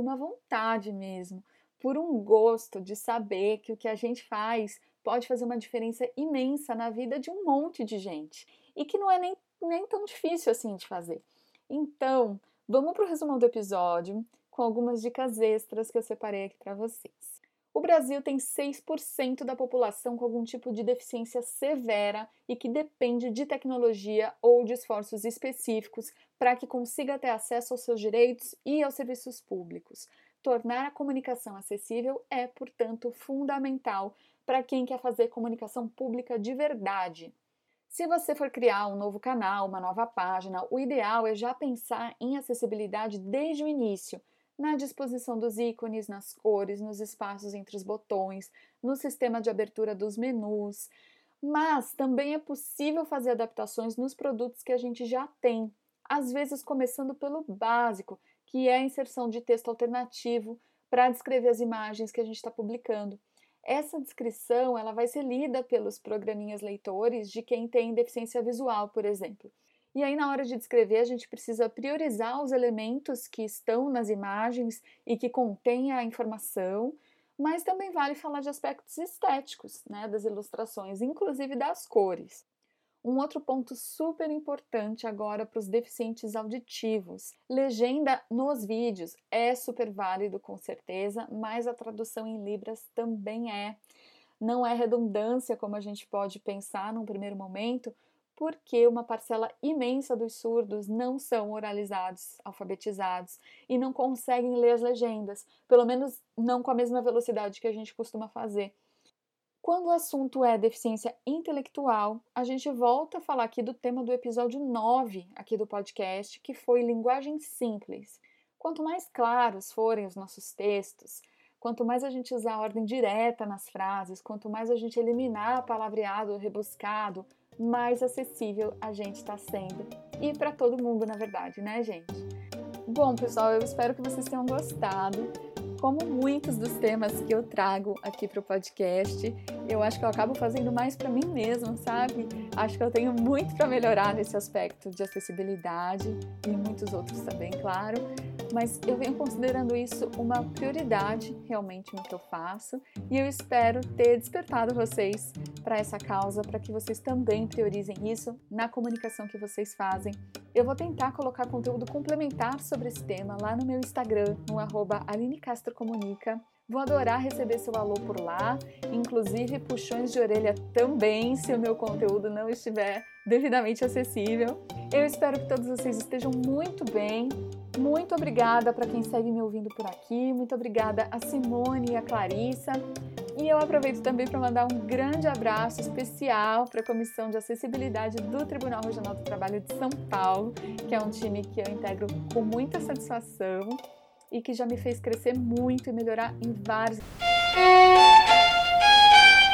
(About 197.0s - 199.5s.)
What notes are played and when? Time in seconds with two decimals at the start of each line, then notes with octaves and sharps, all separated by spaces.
197.21 F5
197.55 F#4
197.97 A5
198.27 F5
198.81 G#5
199.13 G5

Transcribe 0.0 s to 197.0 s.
uma vontade mesmo, por um gosto de saber que o que a gente faz pode fazer uma diferença imensa na vida de um monte de gente e que não é nem, nem tão difícil assim de fazer. Então, vamos para o resumão do episódio com algumas dicas extras que eu separei aqui para vocês. O Brasil tem 6% da população com algum tipo de deficiência severa e que depende de tecnologia ou de esforços específicos para que consiga ter acesso aos seus direitos e aos serviços públicos. Tornar a comunicação acessível é, portanto, fundamental para quem quer fazer comunicação pública de verdade. Se você for criar um novo canal, uma nova página, o ideal é já pensar em acessibilidade desde o início na disposição dos ícones, nas cores, nos espaços entre os botões, no sistema de abertura dos menus. Mas também é possível fazer adaptações nos produtos que a gente já tem, às vezes começando pelo básico, que é a inserção de texto alternativo para descrever as imagens que a gente está publicando. Essa descrição ela vai ser lida pelos programinhas leitores de quem tem deficiência visual, por exemplo. E aí, na hora de descrever, a gente precisa priorizar os elementos que estão nas imagens e que contêm a informação, mas também vale falar de aspectos estéticos né, das ilustrações, inclusive das cores. Um outro ponto super importante agora para os deficientes auditivos: legenda nos vídeos é super válido, com certeza, mas a tradução em Libras também é. Não é redundância como a gente pode pensar num primeiro momento, porque uma parcela imensa dos surdos não são oralizados, alfabetizados e não conseguem ler as legendas, pelo menos não com a mesma velocidade que a gente costuma fazer. Quando o assunto é deficiência intelectual, a gente volta a falar aqui do tema do episódio 9 aqui do podcast, que foi linguagem simples. Quanto mais claros forem os nossos textos, quanto mais a gente usar a ordem direta nas frases, quanto mais a gente eliminar palavreado rebuscado, mais acessível a gente está sendo. E para todo mundo, na verdade, né, gente? Bom, pessoal, eu espero que vocês tenham gostado. Como muitos dos temas que eu trago aqui para o podcast, eu acho que eu acabo fazendo mais para mim mesma, sabe? Acho que eu tenho muito para melhorar nesse aspecto de acessibilidade e muitos outros também, claro mas eu venho considerando isso uma prioridade realmente no que eu faço e eu espero ter despertado vocês para essa causa, para que vocês também priorizem isso na comunicação que vocês fazem. Eu vou tentar colocar conteúdo complementar sobre esse tema lá no meu Instagram, no arroba Aline Castro Comunica. Vou adorar receber seu alô por lá, inclusive puxões de orelha também, se o meu conteúdo não estiver devidamente acessível. Eu espero que todos vocês estejam muito bem, muito obrigada para quem segue me ouvindo por aqui. Muito obrigada a Simone e a Clarissa. E eu aproveito também para mandar um grande abraço especial para a Comissão de Acessibilidade do Tribunal Regional do Trabalho de São Paulo, que é um time que eu integro com muita satisfação e que já me fez crescer muito e melhorar em vários